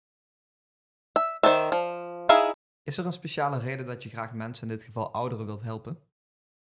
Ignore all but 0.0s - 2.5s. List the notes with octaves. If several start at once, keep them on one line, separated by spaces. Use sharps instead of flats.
E5
D#3 C5 D5 E5
F3
D#4 E4 G#4 E5 F5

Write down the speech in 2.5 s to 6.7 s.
Is er een speciale reden dat je graag mensen, in dit geval ouderen, wilt helpen?